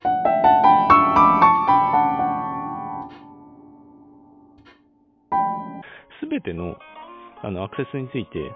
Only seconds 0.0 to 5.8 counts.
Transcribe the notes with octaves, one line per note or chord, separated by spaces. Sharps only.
F#5
E5 G5
F#5 A5
G5 B5
C#6 E6
B5 D6
A5 C#6
G5 B5
F#5 A5
F#5
G5 B5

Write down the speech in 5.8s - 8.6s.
すべての、あの、アクセスについて、